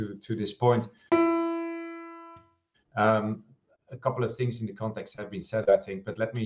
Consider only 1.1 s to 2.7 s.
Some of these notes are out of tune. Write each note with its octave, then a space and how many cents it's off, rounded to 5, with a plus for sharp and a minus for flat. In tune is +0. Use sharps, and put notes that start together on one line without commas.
E4 +20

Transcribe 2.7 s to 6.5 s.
Um, a couple of things in the context have been said, I think, but let me